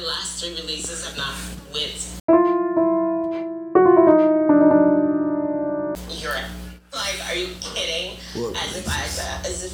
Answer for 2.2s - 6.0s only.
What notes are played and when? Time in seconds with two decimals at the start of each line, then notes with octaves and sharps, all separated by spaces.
2.28 E4
2.33 F4
2.77 E4
3.75 F#4
3.85 F4
3.97 E4
4.07 D#4
4.49 D4
4.61 D#4
4.71 D4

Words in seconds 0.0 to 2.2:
last three releases have not with